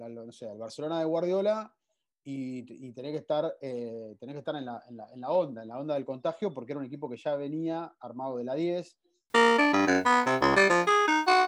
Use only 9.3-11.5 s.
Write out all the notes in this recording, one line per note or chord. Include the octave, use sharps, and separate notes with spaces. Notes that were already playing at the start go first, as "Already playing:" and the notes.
A#3
D4
G2
F#2
B3
C3
C#2
G3
F3
G#4
D#4
F#4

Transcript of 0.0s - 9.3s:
Barcelona de Guardiola y, tenés que estar, eh, que estar en, la, onda, en la onda del contagio, porque era un equipo que ya venía armado de la 10,